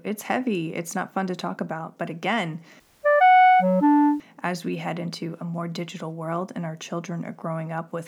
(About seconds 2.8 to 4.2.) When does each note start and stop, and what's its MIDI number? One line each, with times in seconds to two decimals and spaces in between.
3.05 3.20 74
3.20 3.61 78
3.62 3.77 54
3.81 4.14 62